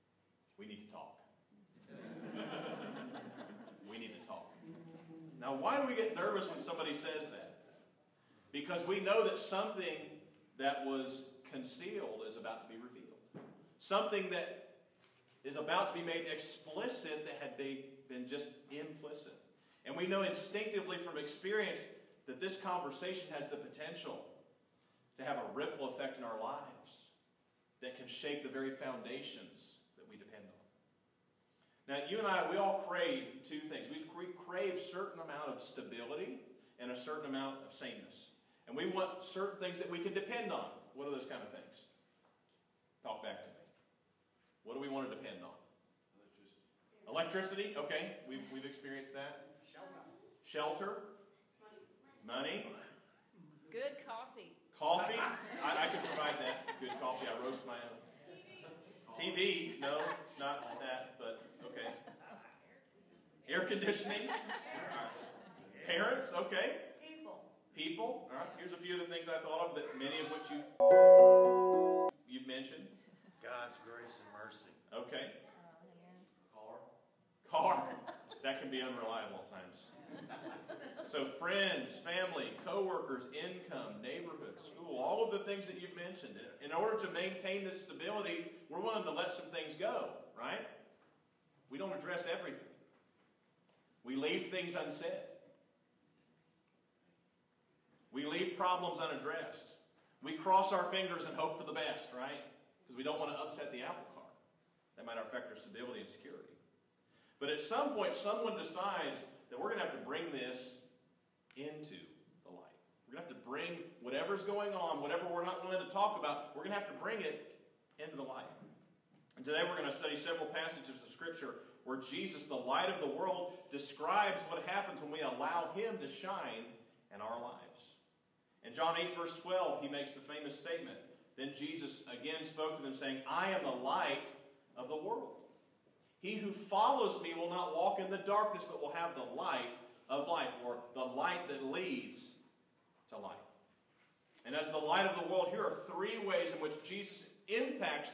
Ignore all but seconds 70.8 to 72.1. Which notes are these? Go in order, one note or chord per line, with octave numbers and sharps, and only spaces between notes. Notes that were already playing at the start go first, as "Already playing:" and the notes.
Already playing: B3 C#5 G#5
F#3 B4
B3
B3
E4